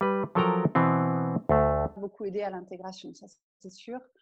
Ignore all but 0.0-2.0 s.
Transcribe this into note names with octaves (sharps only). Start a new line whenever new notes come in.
G3 B4
F3 F#3 A4 A#4 G5 A#5
B2 E3 B3 C4
D2 A3